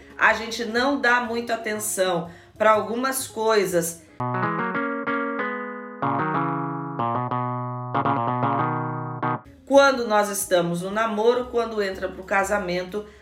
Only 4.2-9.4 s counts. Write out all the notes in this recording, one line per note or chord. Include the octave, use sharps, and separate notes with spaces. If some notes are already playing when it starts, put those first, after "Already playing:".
Already playing: B2
F#3
E3 G#3
F#3 A#3
A#3 C#4
A#3 C#4
G#3 B3
A#2 C#3
D#3 F#3
C#3 E3
A#2
B2
B2
A#2 C#3
A#2 C#3
A#2
B2
A#2 C#3
B2 D#3
B2 D#3